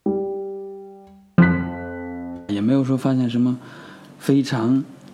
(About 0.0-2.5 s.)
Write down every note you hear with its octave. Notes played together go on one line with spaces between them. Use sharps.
G3
F2 F3 F#6 B6